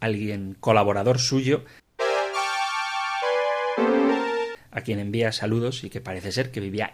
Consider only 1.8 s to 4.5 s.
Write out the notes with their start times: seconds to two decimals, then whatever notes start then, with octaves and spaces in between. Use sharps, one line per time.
1.99 G4 A#4 C5 D5 E5 G#5
2.32 G5 A5 C#6 D6 F6
3.22 B4 D5 G#5 C6
3.77 A#3 B3 C#4 G4 A4 C5
4.08 A#4 A5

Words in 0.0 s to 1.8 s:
alguien colaborador suyo